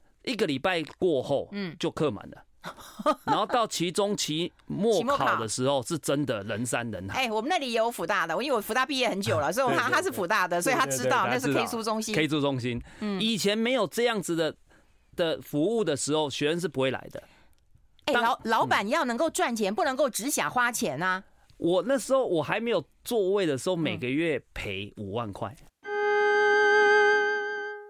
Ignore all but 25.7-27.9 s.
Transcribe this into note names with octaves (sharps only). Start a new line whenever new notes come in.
G#4 G6